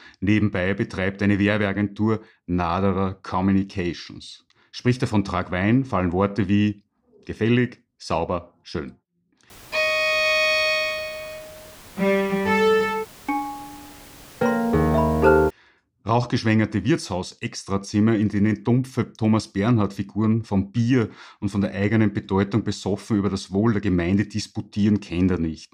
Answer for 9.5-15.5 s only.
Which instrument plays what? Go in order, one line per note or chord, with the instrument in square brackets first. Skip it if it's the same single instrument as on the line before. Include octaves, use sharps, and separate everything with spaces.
[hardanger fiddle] D#5 C#6
[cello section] G3
A4
[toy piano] D4 [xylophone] G#5 C#6 C#7
[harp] A#3 A#4 [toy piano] B4 C#5 C6 [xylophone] G5
[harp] D#2 [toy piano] G#4
[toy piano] E5 B5
[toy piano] D#4 A4 C5 [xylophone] G4 A5 F6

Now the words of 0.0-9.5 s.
Nebenbei betreibt eine Werbeagentur Naderer Communications. Spricht er von Tragwein, fallen Worte wie gefällig, sauber, schön.